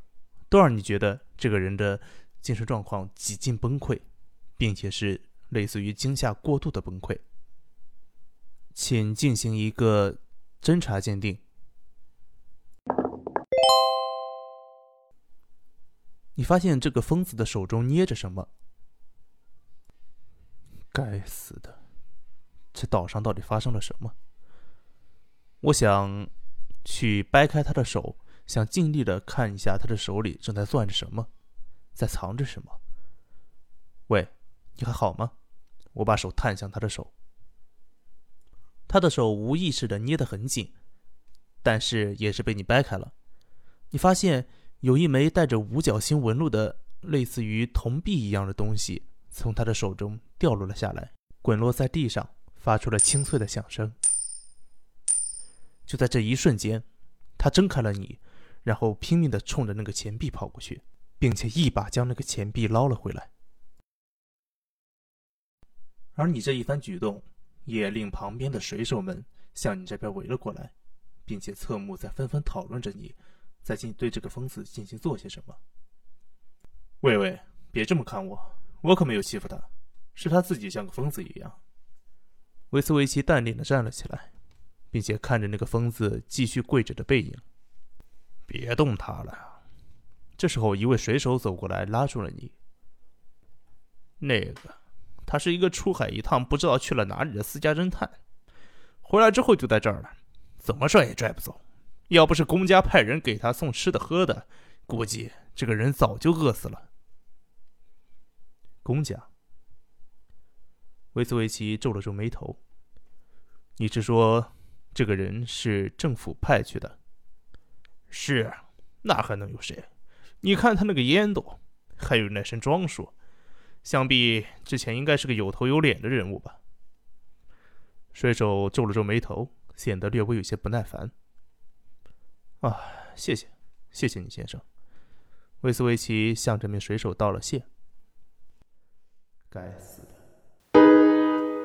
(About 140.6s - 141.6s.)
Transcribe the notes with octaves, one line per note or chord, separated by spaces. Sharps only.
D#4 G#4 B4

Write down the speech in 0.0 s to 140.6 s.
都让你觉得这个人的精神状况几近崩溃，并且是类似于惊吓过度的崩溃。请进行一个侦查鉴定。你发现这个疯子的手中捏着什么？该死的，这岛上到底发生了什么？我想去掰开他的手，想尽力的看一下他的手里正在攥着什么，在藏着什么。喂，你还好吗？我把手探向他的手。他的手无意识的捏得很紧，但是也是被你掰开了。你发现有一枚带着五角星纹路的类似于铜币一样的东西从他的手中掉落了下来，滚落在地上，发出了清脆的响声。就在这一瞬间，他睁开了你，然后拼命的冲着那个钱币跑过去，并且一把将那个钱币捞了回来。而你这一番举动。也令旁边的水手们向你这边围了过来，并且侧目在纷纷讨论着你在进对这个疯子进行做些什么。喂喂，别这么看我，我可没有欺负他，是他自己像个疯子一样。维斯维奇淡定的站了起来，并且看着那个疯子继续跪着的背影。别动他了。这时候，一位水手走过来拉住了你。那个。他是一个出海一趟不知道去了哪里的私家侦探，回来之后就在这儿了，怎么拽也拽不走。要不是公家派人给他送吃的喝的，估计这个人早就饿死了。公家？维斯维奇皱了皱眉头。你是说，这个人是政府派去的？是，那还能有谁？你看他那个烟斗，还有那身装束。想必之前应该是个有头有脸的人物吧？水手皱了皱眉头，显得略微有些不耐烦。啊，谢谢，谢谢你，先生。威斯维奇向这名水手道了谢。该死，